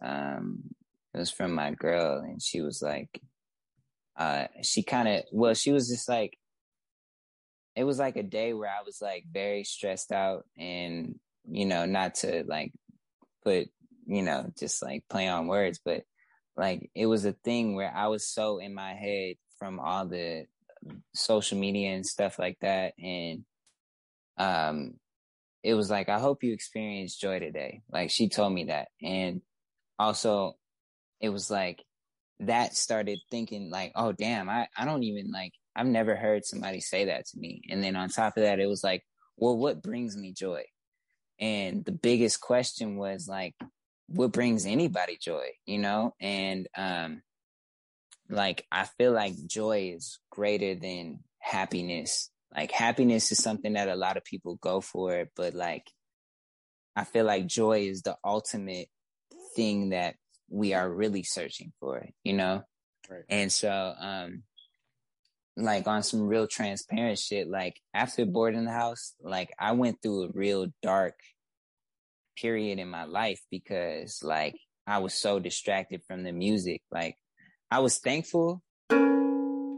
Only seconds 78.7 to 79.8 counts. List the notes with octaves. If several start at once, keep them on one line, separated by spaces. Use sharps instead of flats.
C#4 A#4 B4